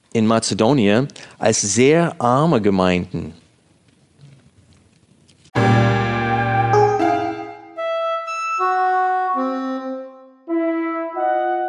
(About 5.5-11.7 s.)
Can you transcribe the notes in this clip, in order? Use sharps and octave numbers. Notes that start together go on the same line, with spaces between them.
C#2 A#2 G3 G5
G#4
E4 F5
E5
E6
F#4
C4
E4
F4 D#5 F#5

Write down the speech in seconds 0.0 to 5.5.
in Mazedonien als sehr arme Gemeinden.